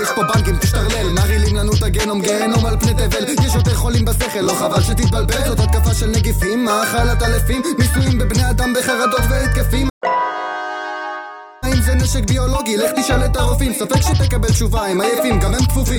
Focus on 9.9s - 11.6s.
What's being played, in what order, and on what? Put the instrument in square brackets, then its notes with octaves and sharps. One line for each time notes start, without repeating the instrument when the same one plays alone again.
[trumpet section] D#4 F#4 G#4 [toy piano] C5 F5 B5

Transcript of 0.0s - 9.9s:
יש פה בנקים, תשתרלל, מרעילים לנו את הגנום, גיהנום על פני תבל. יש יותר חולים בשכל, לא חבל שתתבלבל. זאת התקפה של נגיפים, מאכלת אלפים. ניסויים בבני אדם בחרדות והתקפים.